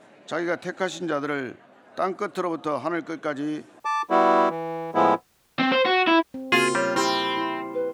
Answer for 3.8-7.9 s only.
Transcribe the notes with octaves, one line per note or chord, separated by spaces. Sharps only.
A5 D6
G3 B3 E4 F#4
E3
A2 F3 G#3 B3 E4
C4
C5
F#4
E4
C4
C#3 A#3 C4 F4 F#4 G#4
G3 C#5
C4 E4 G4 B5
E4
B4